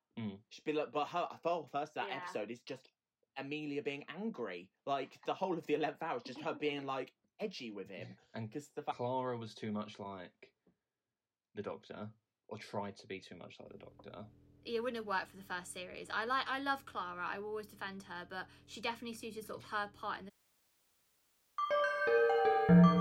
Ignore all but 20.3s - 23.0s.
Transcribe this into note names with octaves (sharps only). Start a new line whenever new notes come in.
D6
D5
G6
A#4
G5
A4
F3
D6